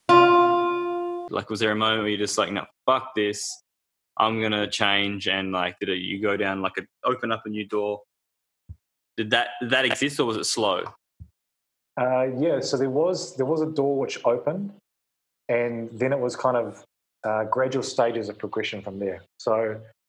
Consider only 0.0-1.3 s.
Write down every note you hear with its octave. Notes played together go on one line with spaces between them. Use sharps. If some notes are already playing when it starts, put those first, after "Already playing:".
F4